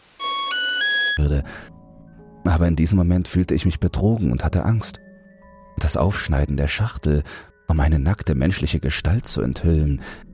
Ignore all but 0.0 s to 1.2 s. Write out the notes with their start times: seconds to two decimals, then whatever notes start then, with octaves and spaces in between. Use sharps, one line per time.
0.22 C#6
0.51 F#6
0.81 G#6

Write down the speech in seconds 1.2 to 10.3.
würde. Aber in diesem Moment fühlte ich mich betrogen und hatte Angst. Das Aufschneiden der Schachtel, um eine nackte menschliche Gestalt zu enthüllen,